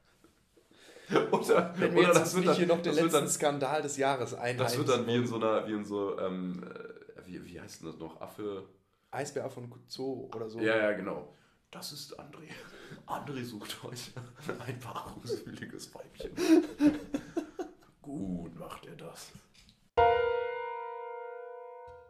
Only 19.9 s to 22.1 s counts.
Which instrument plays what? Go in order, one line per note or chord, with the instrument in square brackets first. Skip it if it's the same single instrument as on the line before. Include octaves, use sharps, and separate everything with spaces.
[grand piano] A#4 B4 F5 A#5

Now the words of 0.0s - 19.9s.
oder, Wenn wir oder jetzt nicht dann- hier noch das wird letzten dann, Skandal des Jahres einheimsen. Das wird dann wie in so einer, wie in so, ähm, äh, wie, wie heißt denn das noch? Affe... Eisbär von Zoo oder so. Ja, ja, genau. Das ist André. André sucht euch ein paarungswilliges Weibchen. Gut macht er das.